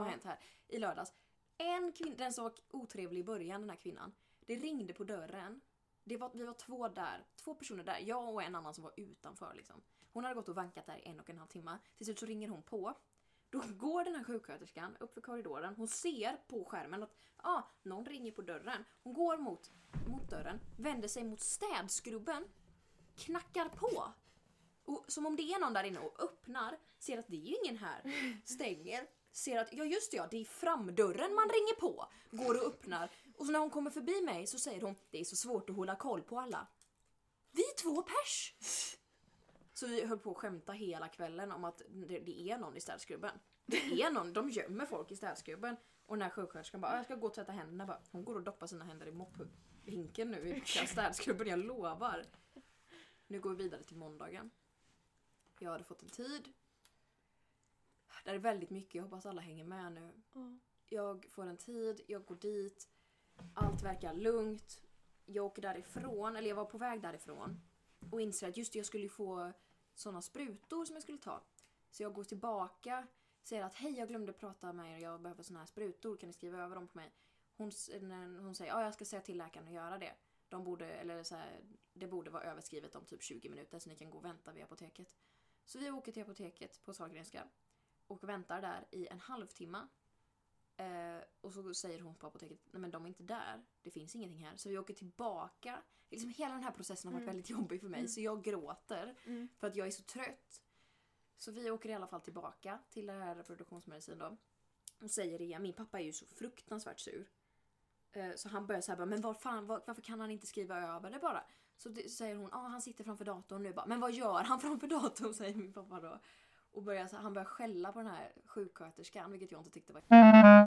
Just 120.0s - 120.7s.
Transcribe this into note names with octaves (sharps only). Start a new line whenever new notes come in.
A#3
A3
A3
G#3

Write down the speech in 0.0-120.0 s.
har hänt här. I lördags. En kvinna, den som var otrevlig i början den här kvinnan. Det ringde på dörren. Det var, vi var två där, två personer där. Jag och en annan som var utanför liksom. Hon hade gått och vankat där i en och en halv timme. Till slut så ringer hon på. Då går den här sjuksköterskan upp för korridoren. Hon ser på skärmen att ah, någon ringer på dörren. Hon går mot, mot dörren, vänder sig mot städskrubben, knackar på. Och, som om det är någon där inne och öppnar, ser att det är ju ingen här. Stänger, ser att ja just det ja, det är framdörren man ringer på. Går och öppnar. Och så när hon kommer förbi mig så säger hon det är så svårt att hålla koll på alla. Vi är två pers! Så vi höll på att skämta hela kvällen om att det, det är någon i städskrubben. Det är någon, de gömmer folk i städskrubben. Och när sjuksköterskan bara jag ska gå och tvätta händerna bara, hon går och doppar sina händer i mopphinken nu i städskrubben, jag lovar. Nu går vi vidare till måndagen. Jag hade fått en tid. Det är väldigt mycket, jag hoppas alla hänger med nu. Jag får en tid, jag går dit. Allt verkar lugnt. Jag åker därifrån, eller jag var på väg därifrån. Och inser att just det, jag skulle få såna sprutor som jag skulle ta. Så jag går tillbaka, säger att hej jag glömde prata med er, jag behöver såna här sprutor, kan ni skriva över dem på mig? Hon, hon säger ja jag ska säga till läkaren att göra det. De borde, eller så här, det borde vara överskrivet om typ 20 minuter så ni kan gå och vänta vid apoteket. Så vi åker till apoteket på Sahlgrenska och väntar där i en halvtimme. Eh, och så säger hon på apoteket, nej men de är inte där. Det finns ingenting här. Så vi åker tillbaka. Liksom hela den här processen har varit väldigt jobbig för mig så jag gråter. För att jag är så trött. Så vi åker i alla fall tillbaka till det här reproduktionsmedicin då. Och säger igen, min pappa är ju så fruktansvärt sur. Eh, så han börjar säga men var fan, var, varför kan han inte skriva över det bara? Så det, säger hon, ah, han sitter framför datorn nu bara. Men vad gör han framför datorn? Säger min pappa då. Och börjar, så, han börjar skälla på den här sjuksköterskan, vilket jag inte tyckte var